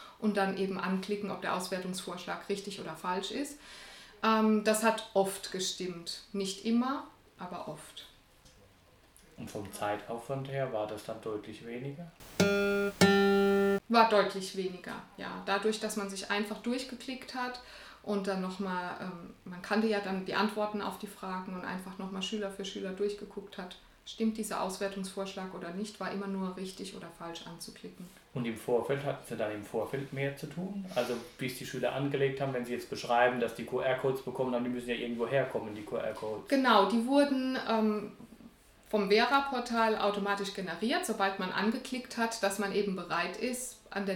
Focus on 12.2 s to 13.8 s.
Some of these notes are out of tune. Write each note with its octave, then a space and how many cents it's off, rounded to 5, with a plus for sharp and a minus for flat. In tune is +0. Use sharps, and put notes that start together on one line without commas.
G3 +45
G3 +20